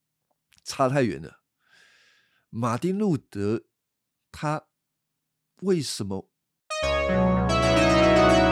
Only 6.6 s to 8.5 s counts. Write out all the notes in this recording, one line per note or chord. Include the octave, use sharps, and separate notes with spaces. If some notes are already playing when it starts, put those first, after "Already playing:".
D#5
C#2 C#5
B2 F#3
C#2
E4 E5
B2 F#3 E4 E5
D#4 D#5
C#2 D#4 D#5
E4 E5
B2 F#3 F#4 F#5
E4 E5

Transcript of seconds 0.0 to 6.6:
差太远了。马丁路德他为什么